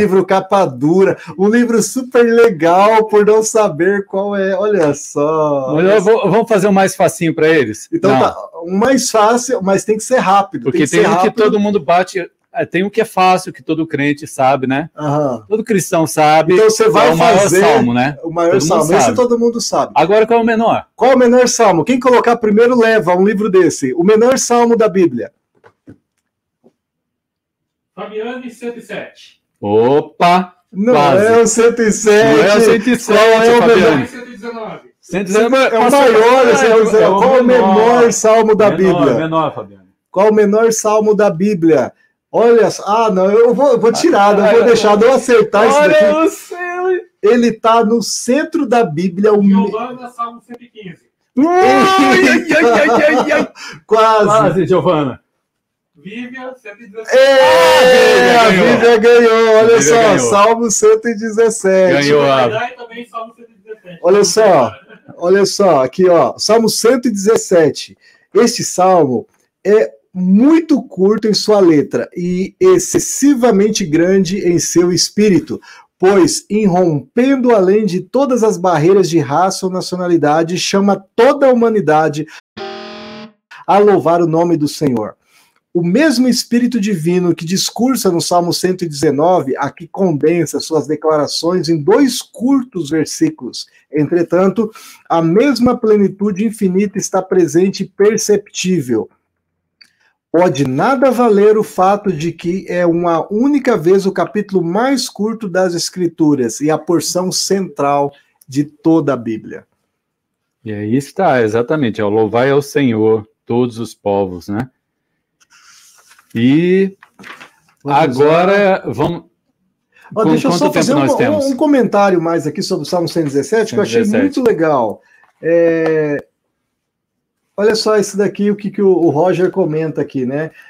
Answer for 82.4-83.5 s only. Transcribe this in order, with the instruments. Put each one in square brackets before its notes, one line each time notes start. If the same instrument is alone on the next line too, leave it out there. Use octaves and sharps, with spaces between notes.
[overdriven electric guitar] A3 D#5 [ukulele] F4 G4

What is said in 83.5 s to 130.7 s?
a louvar o nome do Senhor. O mesmo Espírito Divino que discursa no Salmo 119, aqui condensa suas declarações em dois curtos versículos. Entretanto, a mesma plenitude infinita está presente e perceptível. Pode nada valer o fato de que é uma única vez o capítulo mais curto das Escrituras e a porção central de toda a Bíblia. E aí está, exatamente. É o louvai ao Senhor, todos os povos, né? E Vamos agora vamos. Ó, Com- deixa eu só fazer um, um- comentário mais aqui sobre o Salmo 117, que eu achei 117. muito legal. É, Olha só esse daqui, o que, que o, o Roger comenta aqui, né?